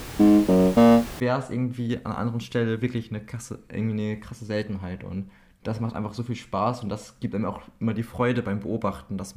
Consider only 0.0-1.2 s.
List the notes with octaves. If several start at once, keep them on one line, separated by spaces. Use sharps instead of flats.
G#2
F#2
A#2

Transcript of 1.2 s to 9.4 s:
wäre es irgendwie an einer anderen Stelle wirklich eine krasse, irgendwie eine krasse Seltenheit. Und das macht einfach so viel Spaß und das gibt einem auch immer die Freude beim Beobachten, dass